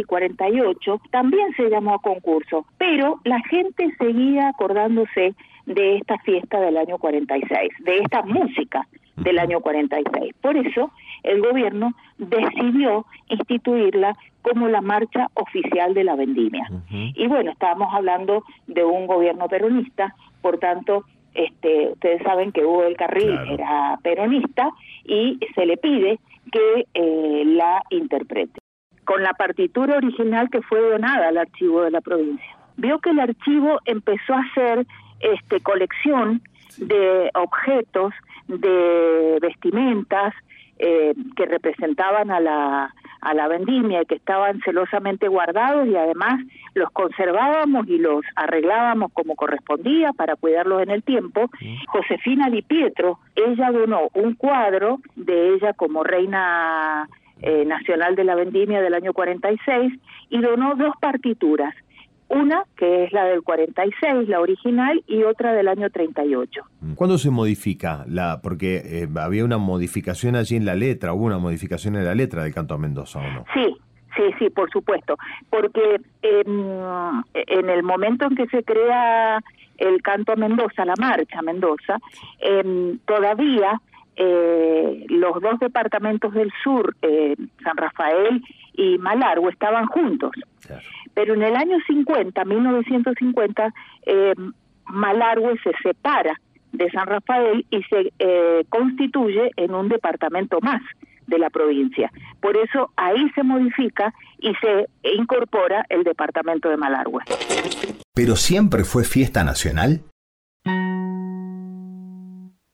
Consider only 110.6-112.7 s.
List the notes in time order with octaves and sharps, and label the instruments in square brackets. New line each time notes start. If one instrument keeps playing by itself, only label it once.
[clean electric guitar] F#3 A#5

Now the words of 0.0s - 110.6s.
48 también se llamó a concurso, pero la gente seguía acordándose de esta fiesta del año 46, de esta música del año 46. Por eso el gobierno decidió instituirla como la marcha oficial de la vendimia. Y bueno, estábamos hablando de un gobierno peronista, por tanto, este, ustedes saben que Hugo del Carril era peronista y se le pide que eh, la interprete con la partitura original que fue donada al archivo de la provincia. Vio que el archivo empezó a hacer este colección de objetos de vestimentas eh, que representaban a la, a la vendimia y que estaban celosamente guardados y además los conservábamos y los arreglábamos como correspondía para cuidarlos en el tiempo. Josefina Di Pietro, ella donó un cuadro de ella como reina eh, nacional de la vendimia del año 46 y donó dos partituras una que es la del 46, la original, y otra del año 38. ¿Cuándo se modifica? la Porque eh, había una modificación allí en la letra, hubo una modificación en la letra del canto a Mendoza, ¿o no? Sí, sí, sí, por supuesto. Porque em, en el momento en que se crea el canto a Mendoza, la marcha a Mendoza, em, todavía eh, los dos departamentos del sur, eh, San Rafael y Malargo, estaban juntos. Pero en el año 50, 1950, eh, Malargüe se separa de San Rafael y se eh, constituye en un departamento más de la provincia. Por eso ahí se modifica y se incorpora el departamento de Malargüe. ¿Pero siempre fue fiesta nacional?